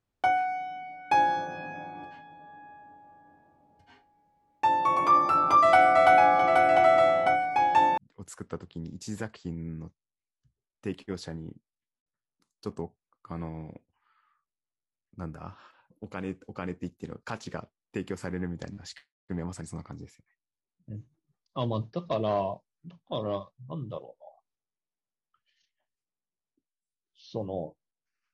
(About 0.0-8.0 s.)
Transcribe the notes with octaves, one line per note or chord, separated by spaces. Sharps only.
F#5
G#5
A5
C#6
C#6
D6
E6
D6
E5
F#5
E5
F#5
G#5
F#5
E5
F#5
E5
F#5
E5
E5
F#5
G#5
A5